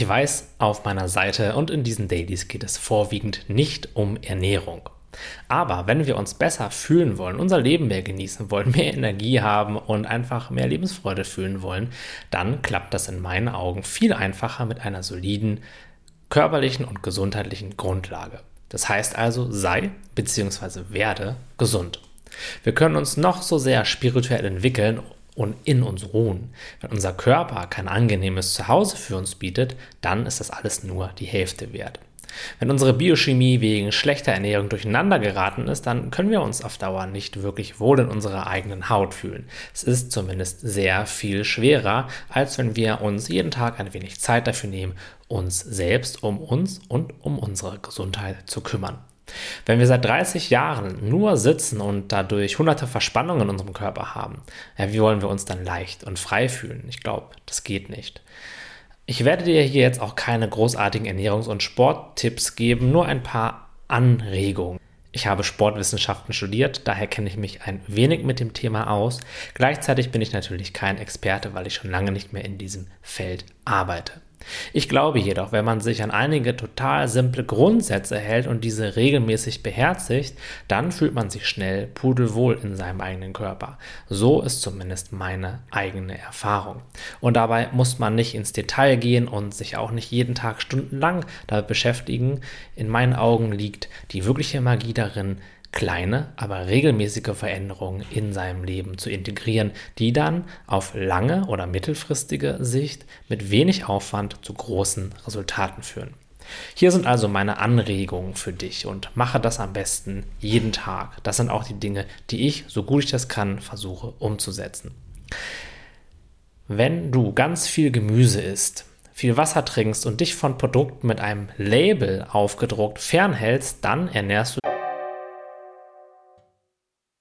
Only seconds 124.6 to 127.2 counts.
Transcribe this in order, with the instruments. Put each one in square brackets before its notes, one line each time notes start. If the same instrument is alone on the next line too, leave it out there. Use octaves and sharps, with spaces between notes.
[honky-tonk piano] F#4 C5 D5 D#5 F#5 G5